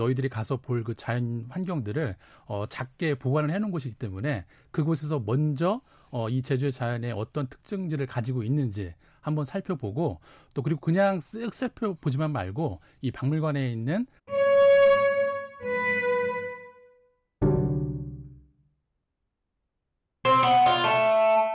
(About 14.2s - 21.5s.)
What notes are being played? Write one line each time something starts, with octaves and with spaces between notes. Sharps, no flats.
C#5
B4
C2 D3 F#3 G3
C4
B3
F4
A3